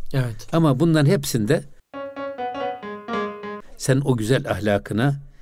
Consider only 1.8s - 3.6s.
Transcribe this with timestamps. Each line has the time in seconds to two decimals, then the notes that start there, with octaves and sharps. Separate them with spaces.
1.94 C#4
2.16 C#4
2.38 B3
2.54 C#4
2.60 B3
2.83 G#3
3.08 A#3
3.13 G#3
3.43 G#3